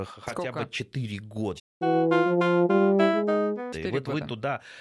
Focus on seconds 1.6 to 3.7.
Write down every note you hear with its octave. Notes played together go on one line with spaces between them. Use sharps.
E3 F#4
F4
F3
F4
G3 F4
E4
G#3
D#4
B3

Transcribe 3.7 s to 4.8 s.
4 и вот года. вы туда